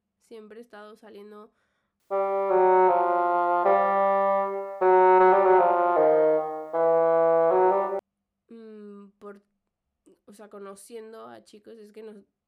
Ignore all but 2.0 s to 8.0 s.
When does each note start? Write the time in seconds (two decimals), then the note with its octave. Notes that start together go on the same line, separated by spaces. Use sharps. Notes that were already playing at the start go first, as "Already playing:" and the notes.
2.11 G3
2.50 F#3
2.88 F3
3.65 G3
4.81 F#3
5.20 F#3
5.32 G3
5.45 F#3
5.58 F3
5.97 D#3
6.74 E3
7.51 F#3
7.70 G3